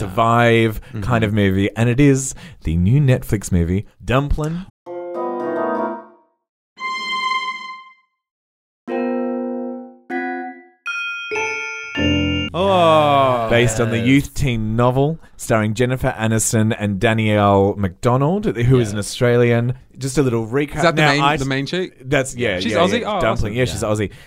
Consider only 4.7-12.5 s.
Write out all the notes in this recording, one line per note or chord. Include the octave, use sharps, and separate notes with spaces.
F3
G3 B3 F4 D#5
D#3 E3 C#5
A3 B3 D#4 G4
E4 F4 A#4
C6
B3 F4 A#4 C5 G5
C4 F4 F#5 G#6 B6
F6 D#7
A4 A5 C#7 D7 E7
F1 D4 A6 F7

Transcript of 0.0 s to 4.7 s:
survive kind of movie. And it is the new Netflix movie, Dumplin'.